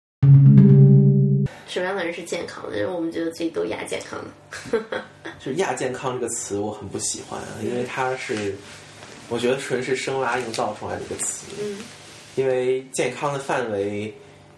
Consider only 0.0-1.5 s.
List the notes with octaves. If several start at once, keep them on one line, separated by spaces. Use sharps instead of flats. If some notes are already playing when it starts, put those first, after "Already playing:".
C#3
C3
G#3
G3
C#3